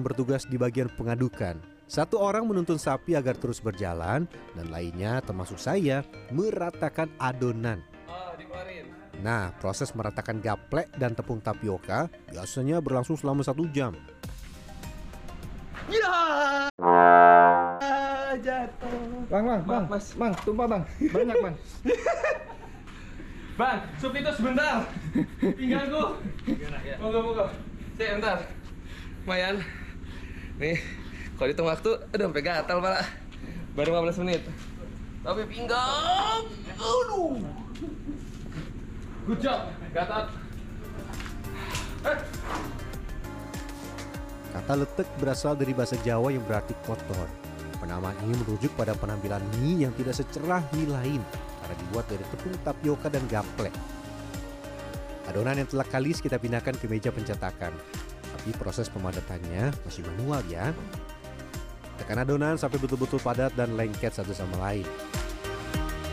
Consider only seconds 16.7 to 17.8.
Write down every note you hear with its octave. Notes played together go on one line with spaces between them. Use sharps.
F2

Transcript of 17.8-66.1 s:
jatuh. Bang, bang, bang, Mas. bang, tumpah bang, banyak bang. Bang, sup itu sebentar. Pinggangku. Moga, moga. Saya bentar. Lumayan. Nih, kalau hitung waktu, udah sampai gatal, Pak. Baru 15 menit. Tapi pinggang. Aduh. Good job, Gatot. Eh, Kata letek berasal dari bahasa Jawa yang berarti kotor. Penamaan ini merujuk pada penampilan mie yang tidak secerah mie lain karena dibuat dari tepung tapioka dan gaplek. Adonan yang telah kalis kita pindahkan ke meja pencetakan. Tapi proses pemadatannya masih manual ya. Tekan adonan sampai betul-betul padat dan lengket satu sama lain.